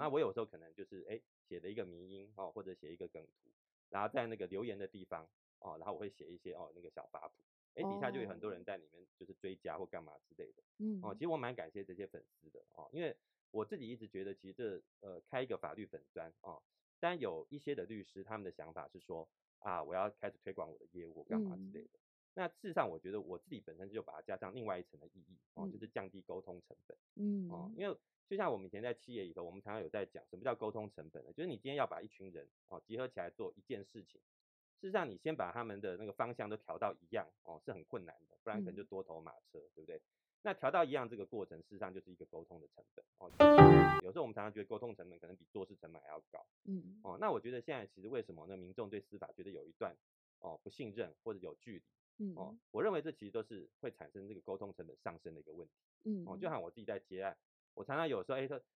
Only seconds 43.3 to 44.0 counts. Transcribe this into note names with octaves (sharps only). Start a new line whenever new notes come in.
D4
E2 D3 F3 G4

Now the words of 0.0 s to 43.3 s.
那我有时候可能就是哎写了一个迷音哦，或者写一个梗图，然后在那个留言的地方哦，然后我会写一些哦那个小法谱，哎底下就有很多人在里面就是追加或干嘛之类的。嗯哦，其实我蛮感谢这些粉丝的哦，因为我自己一直觉得，其实这呃开一个法律粉专哦，但有一些的律师他们的想法是说啊，我要开始推广我的业务干嘛之类嗯的。那事实上，我觉得我自己本身就把它加上另外一层的意义哦，就嗯是降低沟通成本嗯哦，因为就像我们以前在企业里头，我们常常有在讲什么叫沟通成本呢？就是你今天要把一群人哦集合起来做一件事情，事实上你先把他们的那个方向都调到一样哦，是很困难的，不然可能就嗯多头马车，对不对？那调到一样这个过程，事实上就是一个沟通的成本哦。